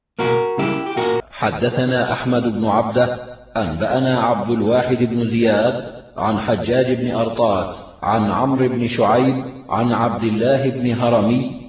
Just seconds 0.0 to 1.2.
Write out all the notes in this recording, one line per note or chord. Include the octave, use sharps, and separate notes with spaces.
C#2 B2 A#3 F#4 A#4
C#2 C#3 G3 A#3 E4 G4
G4
A#2 A#3 F#4 A#4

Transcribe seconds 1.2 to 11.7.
حدثنا أحمد بن عبده أنبأنا عبد الواحد بن زياد عن حجاج بن أرطات عن عمرو بن شعيب عن عبد الله بن هرمي